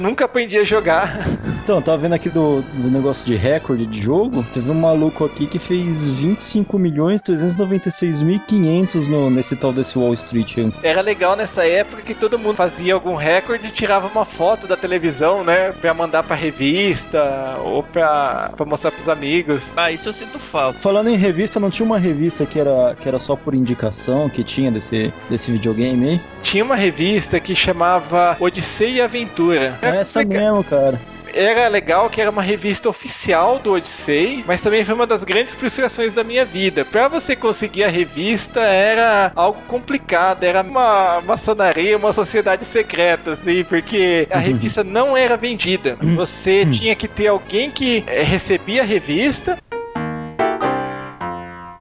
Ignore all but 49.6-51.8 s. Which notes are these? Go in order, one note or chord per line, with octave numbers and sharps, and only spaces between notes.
A#4
D#2
A#3 E4 F#4 G4 A4 E5
C2 C4 D4 G4 D#6
F2